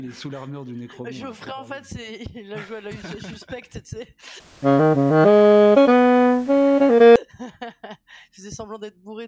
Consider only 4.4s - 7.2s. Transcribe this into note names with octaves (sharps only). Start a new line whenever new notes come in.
C#3
D#3
C#3
D#3
G#3
C#4
B3
C#4
C#4
A#3
A#3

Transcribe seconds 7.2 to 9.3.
il faisait semblant d'être bourré